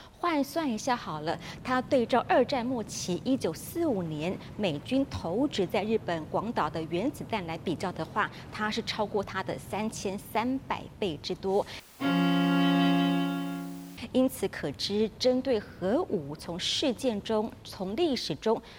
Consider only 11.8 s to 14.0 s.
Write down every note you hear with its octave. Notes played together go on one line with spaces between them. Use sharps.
F3 C#4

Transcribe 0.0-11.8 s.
换算一下好了，它对照二战末期一九四五年美军投掷在日本广岛的原子弹来比较的话，它是超过它的三千三百倍之多。